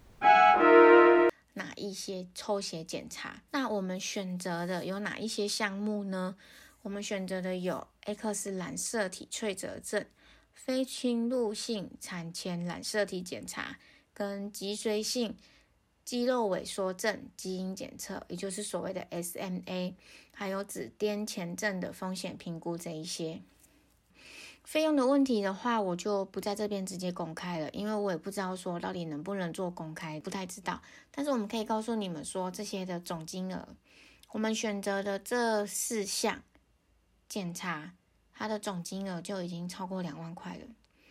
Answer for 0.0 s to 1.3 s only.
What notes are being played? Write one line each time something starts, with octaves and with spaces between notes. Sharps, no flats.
E5 F#5 G#5
D#4 F4 A#4 E5